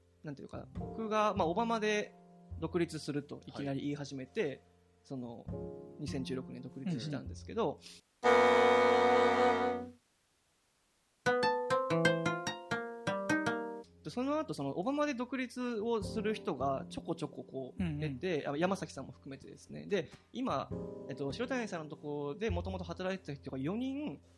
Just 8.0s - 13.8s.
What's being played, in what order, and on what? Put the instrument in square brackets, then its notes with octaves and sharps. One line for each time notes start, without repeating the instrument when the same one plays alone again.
[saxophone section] F#2 A#3 B3
[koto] B3
A5
C4
E3
C5
F4
A#5
A#3
G3
D#4
A#3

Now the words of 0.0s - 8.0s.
なんていうかな、僕が、まあ、オバマで独立するといきなり言い始めて、その、2016年独立したんですけど、